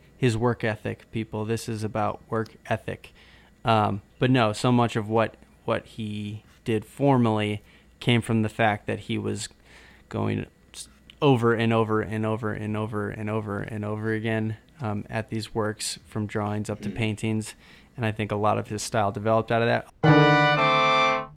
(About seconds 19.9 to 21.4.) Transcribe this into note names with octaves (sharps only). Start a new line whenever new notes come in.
D3 D#3 D5 F#5 B5
A3 C4 D6